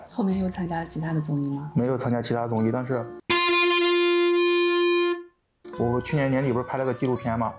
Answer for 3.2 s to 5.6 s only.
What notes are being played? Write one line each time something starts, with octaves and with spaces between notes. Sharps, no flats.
F4 C6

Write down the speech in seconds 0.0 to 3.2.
后面又参加了其他的综艺吗？没有参加其他综艺，但是